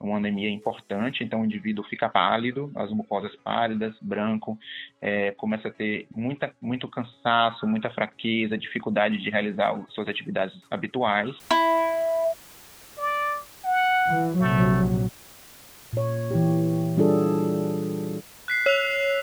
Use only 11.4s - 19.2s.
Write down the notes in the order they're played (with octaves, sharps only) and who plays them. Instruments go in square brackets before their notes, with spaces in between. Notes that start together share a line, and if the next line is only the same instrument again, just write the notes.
[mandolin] E4
[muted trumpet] D5
F#5
[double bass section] E3
[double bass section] A#1 C3 F#3 [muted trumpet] A3
[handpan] A#2 C#5
E3 E4 G4
G3 D4 F4 G#4 A4
[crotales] F#6 B6 C7
[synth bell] C#5 [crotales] E6 B6 F7